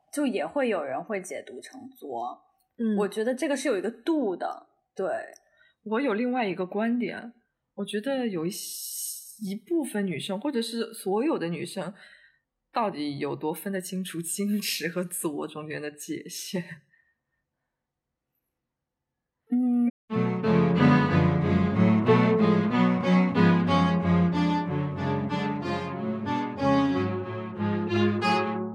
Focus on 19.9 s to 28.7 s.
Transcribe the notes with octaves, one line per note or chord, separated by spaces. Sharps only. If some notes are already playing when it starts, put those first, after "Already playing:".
B2 F#3 A3
F#2 C#3 F3 G#3 A3
F#2 D3 F3 G#3 B3
F#2 D3 F3 G#3
F#2 F3 G#3
A2 F#3
B2 F#3 A3
A2 F3 G#3
B2 F#3 B3
B2 F#3 C#4
G#2 F3 G#3 B3
F#2 F3 G#3 C#4
F#2 F3 G#3
F2 F3 G#3 D4
F#2 D3 F#3
F#2 C#3 G#3 D4
F#2 D3 G#3 D4
F#2 C#3 F3 G#3 F4
A2 F#3
B2 G#3 D4
F2 C#3 G#3 C#4
G#2 F#3
A2 F#3
G#2 F3 G#3
G#2 G#3 F4
A2 F#3 G#4